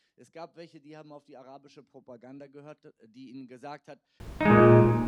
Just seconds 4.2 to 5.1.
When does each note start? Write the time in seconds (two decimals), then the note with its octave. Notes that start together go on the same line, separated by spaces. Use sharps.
4.41 D#4
4.45 G#3
4.50 A#2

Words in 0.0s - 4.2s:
Es gab welche, die haben auf die arabische Propaganda gehört, die ihnen gesagt hat,